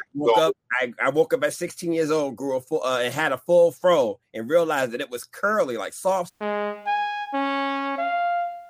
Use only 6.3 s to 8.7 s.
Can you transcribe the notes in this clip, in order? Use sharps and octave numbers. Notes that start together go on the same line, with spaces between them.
G#3
G#5
C#4
F5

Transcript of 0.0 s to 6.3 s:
I woke, so, up, I, I, woke up at 16 years old, grew a full, uh, and had a full fro, and realized that it was curly, like soft